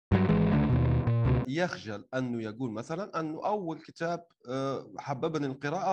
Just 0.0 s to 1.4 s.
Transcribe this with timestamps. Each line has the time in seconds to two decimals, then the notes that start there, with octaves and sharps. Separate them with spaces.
0.12 G2 F3 F#3
0.29 G#1 E3 G#3
0.52 C#2 D3 A3
0.69 D#2 B2
1.07 A#2
1.25 C#2 B2